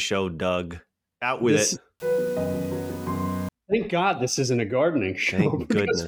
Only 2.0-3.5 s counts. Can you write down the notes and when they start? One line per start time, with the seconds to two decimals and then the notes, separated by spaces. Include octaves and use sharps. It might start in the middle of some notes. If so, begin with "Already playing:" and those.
2.02 F#3 B4
2.18 B3
2.37 F#2 D#5
2.54 F#2
2.72 F#3
2.90 B3
3.07 F#2 C6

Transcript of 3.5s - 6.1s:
Thank God this isn't a gardening show. Thank goodness.